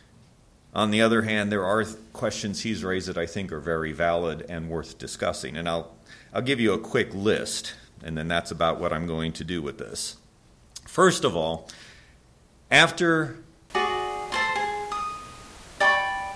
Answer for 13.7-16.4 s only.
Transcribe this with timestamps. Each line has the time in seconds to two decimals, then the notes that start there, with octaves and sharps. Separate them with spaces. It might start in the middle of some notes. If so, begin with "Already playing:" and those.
13.75 F#4 G#4 D5
14.32 A4 C5 C6
14.55 G#4
14.92 D#6
15.80 D5 G5 B5 C#6